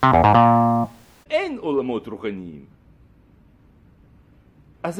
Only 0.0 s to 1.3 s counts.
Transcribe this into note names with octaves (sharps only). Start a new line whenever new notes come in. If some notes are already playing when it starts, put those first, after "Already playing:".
C3
E2
G#2
A#2